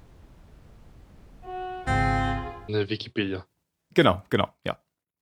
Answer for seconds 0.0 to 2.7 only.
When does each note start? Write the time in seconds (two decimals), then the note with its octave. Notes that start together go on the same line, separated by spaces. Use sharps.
1.45 F#4
1.87 G#1 C#2 C4 F4 G#4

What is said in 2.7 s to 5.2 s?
eine Wikipedia. genau, genau, ja.